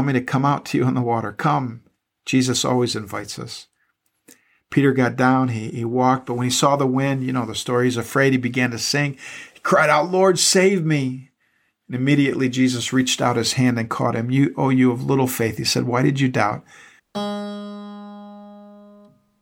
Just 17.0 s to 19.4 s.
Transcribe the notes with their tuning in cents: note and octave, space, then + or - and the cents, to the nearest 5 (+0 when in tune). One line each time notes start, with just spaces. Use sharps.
G#3 -20